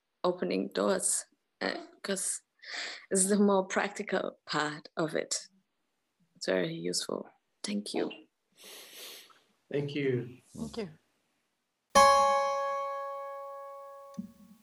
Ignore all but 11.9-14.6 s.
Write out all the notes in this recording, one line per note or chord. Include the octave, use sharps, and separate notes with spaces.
C#5 G#5 C6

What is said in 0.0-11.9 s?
opening doors because uh, is the more practical part of it. It's very useful. Thank you. Thank you. Thank you.